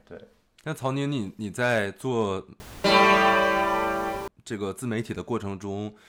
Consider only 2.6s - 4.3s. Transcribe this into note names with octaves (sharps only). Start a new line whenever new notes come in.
A2 G3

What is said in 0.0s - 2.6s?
对，那曹宁，你你在做